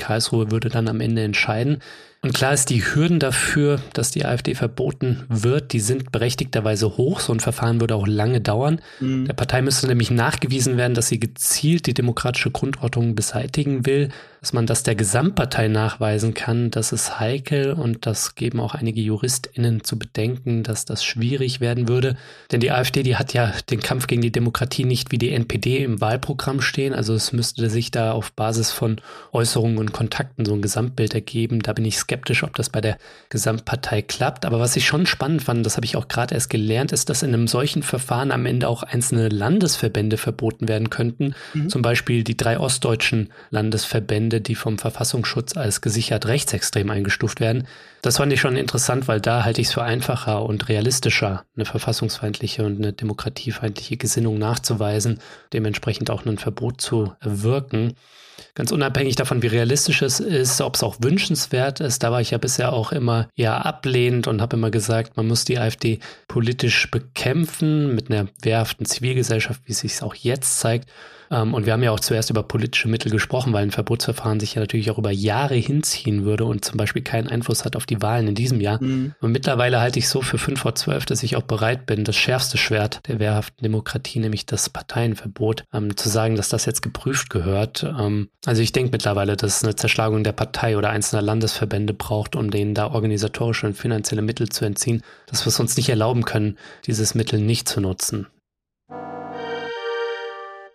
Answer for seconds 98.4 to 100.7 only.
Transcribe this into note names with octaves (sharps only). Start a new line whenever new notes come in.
G2 D#3 B3
A#4 G6
G4 D5